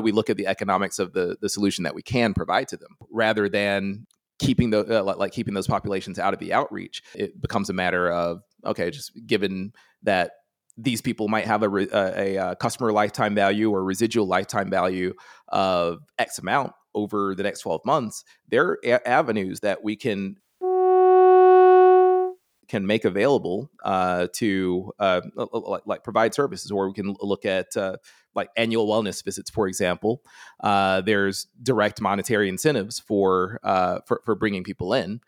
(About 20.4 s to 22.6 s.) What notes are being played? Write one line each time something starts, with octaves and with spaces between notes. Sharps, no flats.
F#4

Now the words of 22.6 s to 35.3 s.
can make available uh, to uh, like, like, provide services, or we can look at uh, like annual wellness visits, for example. Uh, there's direct monetary incentives for, uh, for for bringing people in.